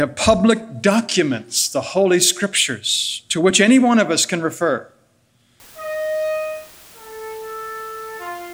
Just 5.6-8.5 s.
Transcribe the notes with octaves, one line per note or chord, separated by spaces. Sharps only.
D#5
A4
F4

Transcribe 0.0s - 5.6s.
have public documents, the Holy Scriptures, to which any one of us can refer.